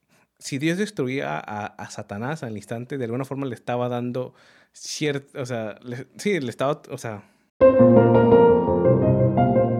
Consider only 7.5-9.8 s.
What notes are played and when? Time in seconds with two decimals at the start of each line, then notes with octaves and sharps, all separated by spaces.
7.61 C4 C5
7.79 A#2 C5
7.96 A#3 A#4
8.14 A#3 A#4
8.31 F2 A#4
8.49 F2
8.67 F2
8.85 C2 C5
9.02 C2 D#5
9.19 C2 C5
9.37 A#2 F5
9.55 A#3 C5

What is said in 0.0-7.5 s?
si Dios destruía a, Satanás al instante, de alguna forma le estaba dando cierto, o sea, sí, le estaba, o sea,